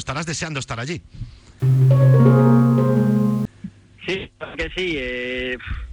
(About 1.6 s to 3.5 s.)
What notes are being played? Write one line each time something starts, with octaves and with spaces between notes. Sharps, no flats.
C3
C3
C#5
C3 C5
A#4
A#3
G#4 C5
A#3
A#3
G#3 G#4 C5
G#3
G#3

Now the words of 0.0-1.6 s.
Estarás deseando estar allí.